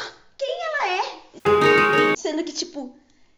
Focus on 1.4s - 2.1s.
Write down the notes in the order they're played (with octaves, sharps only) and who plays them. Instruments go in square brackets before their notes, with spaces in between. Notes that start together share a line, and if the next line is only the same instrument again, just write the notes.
[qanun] G#3 [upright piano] G#4
[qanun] D#4 A#4 C#5
G#3
D#4 A#4 C#5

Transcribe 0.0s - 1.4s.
Quem ela é?